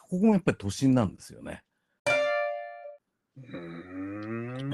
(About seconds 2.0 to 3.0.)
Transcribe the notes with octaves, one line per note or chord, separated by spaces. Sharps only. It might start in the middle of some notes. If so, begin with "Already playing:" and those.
D5 F5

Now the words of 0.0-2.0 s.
ここもやっぱり都心なんですよね。